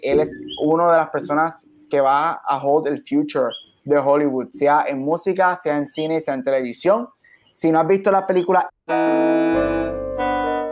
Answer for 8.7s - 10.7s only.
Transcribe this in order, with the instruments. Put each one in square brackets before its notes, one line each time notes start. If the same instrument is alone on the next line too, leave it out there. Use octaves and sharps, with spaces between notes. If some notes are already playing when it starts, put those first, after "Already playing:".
[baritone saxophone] E3 [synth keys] E4 D#5 F#5 [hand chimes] B4 A#5
[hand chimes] C4 D#4 A4
[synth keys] G1 C5 D5
[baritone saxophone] B3 [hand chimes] D4 B4 C#5
[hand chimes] A#4 D#5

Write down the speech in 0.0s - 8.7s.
él es una de las personas que va a hold el future de Hollywood, sea en música, sea en cine, sea en televisión. Si no has visto la película